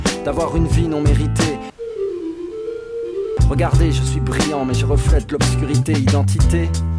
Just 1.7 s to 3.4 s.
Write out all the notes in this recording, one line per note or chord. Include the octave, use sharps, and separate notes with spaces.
A#4
A4
G4
F4
E4
F4
A4
A#4
F4
G4
A4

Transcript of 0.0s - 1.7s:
d'avoir une vie non méritée.